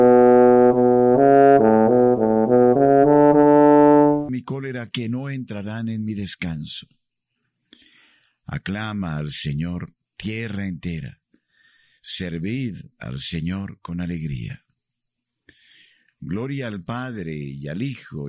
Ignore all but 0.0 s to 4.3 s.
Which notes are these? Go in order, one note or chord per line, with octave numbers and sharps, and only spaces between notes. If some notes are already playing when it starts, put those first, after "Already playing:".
Already playing: B2
B2
C#3
A2
B2
A2
B2
C#3
D3
D3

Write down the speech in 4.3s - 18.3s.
mi cólera que no entrarán en mi descanso. Aclama al Señor tierra entera. Servid al Señor con alegría. Gloria al Padre y al Hijo